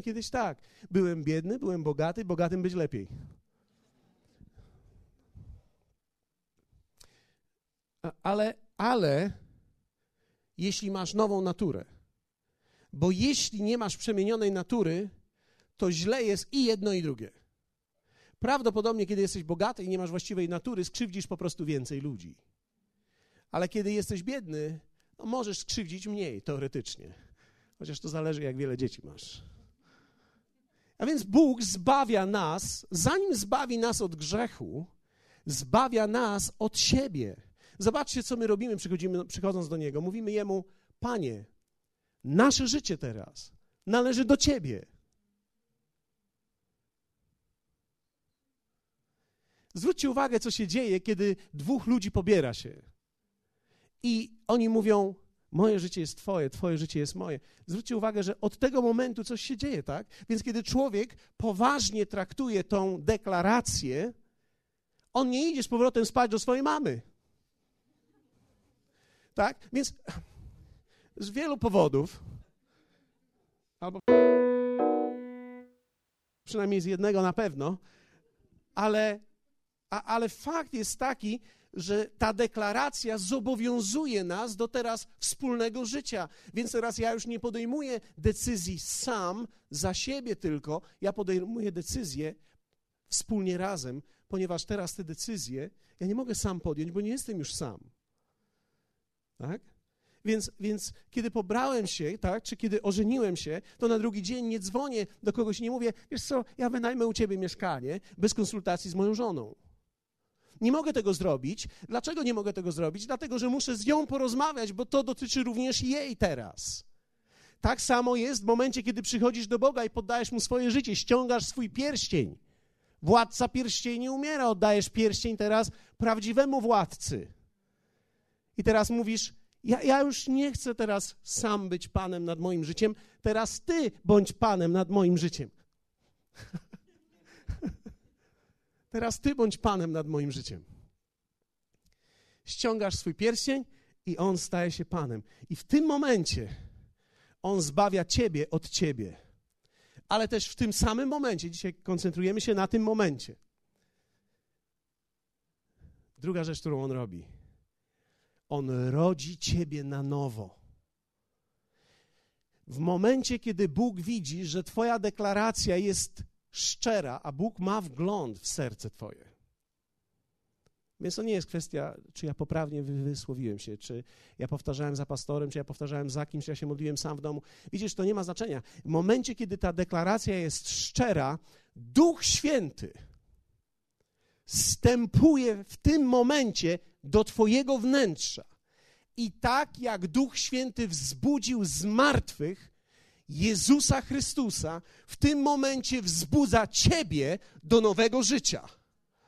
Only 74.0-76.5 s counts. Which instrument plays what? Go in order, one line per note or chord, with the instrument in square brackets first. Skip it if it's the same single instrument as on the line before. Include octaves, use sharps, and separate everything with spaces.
[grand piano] B3 [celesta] E4 G4 A#4 C#5 E5
[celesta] D#4 F#4 A#4 D5 F#5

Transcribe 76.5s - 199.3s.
przynajmniej z jednego na pewno, ale, a, ale fakt jest taki, że ta deklaracja zobowiązuje nas do teraz wspólnego życia. Więc teraz ja już nie podejmuję decyzji sam, za siebie tylko, ja podejmuję decyzję wspólnie razem, ponieważ teraz te decyzje ja nie mogę sam podjąć, bo nie jestem już sam. Tak? Więc, więc kiedy pobrałem się, tak, czy kiedy ożeniłem się, to na drugi dzień nie dzwonię do kogoś i nie mówię, wiesz co, ja wynajmę u ciebie mieszkanie bez konsultacji z moją żoną. Nie mogę tego zrobić. Dlaczego nie mogę tego zrobić? Dlatego, że muszę z nią porozmawiać, bo to dotyczy również jej teraz. Tak samo jest w momencie, kiedy przychodzisz do Boga i poddajesz mu swoje życie, ściągasz swój pierścień. Władca pierścieni umiera, oddajesz pierścień teraz prawdziwemu władcy. I teraz mówisz: ja, ja już nie chcę teraz sam być panem nad moim życiem, teraz ty bądź panem nad moim życiem. Teraz ty bądź panem nad moim życiem. Ściągasz swój pierścień i on staje się panem. I w tym momencie on zbawia ciebie od ciebie. Ale też w tym samym momencie, dzisiaj koncentrujemy się na tym momencie. Druga rzecz, którą on robi. On rodzi ciebie na nowo. W momencie, kiedy Bóg widzi, że Twoja deklaracja jest szczera, a Bóg ma wgląd w serce Twoje. Więc to nie jest kwestia, czy ja poprawnie wysłowiłem się, czy ja powtarzałem za pastorem, czy ja powtarzałem za kimś, czy ja się modliłem sam w domu. Widzisz, to nie ma znaczenia. W momencie, kiedy ta deklaracja jest szczera, Duch Święty stępuje w tym momencie do Twojego wnętrza. I tak jak Duch Święty wzbudził z martwych Jezusa Chrystusa, w tym momencie wzbudza Ciebie do nowego życia.